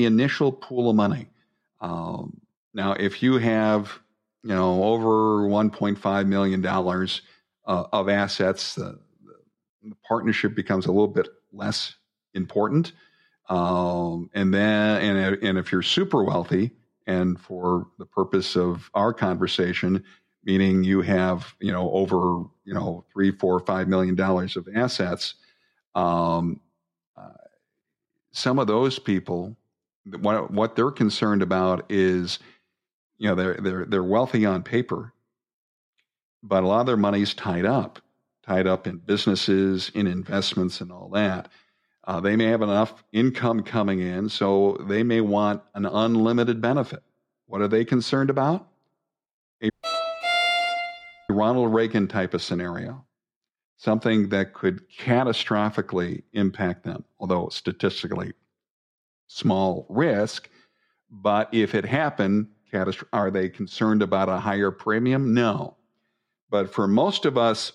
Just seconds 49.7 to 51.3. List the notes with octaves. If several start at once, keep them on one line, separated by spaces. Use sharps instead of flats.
E5
F5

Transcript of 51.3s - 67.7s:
Ronald Reagan type of scenario, something that could catastrophically impact them, although statistically small risk. But if it happened, are they concerned about a higher premium? No. But for most of us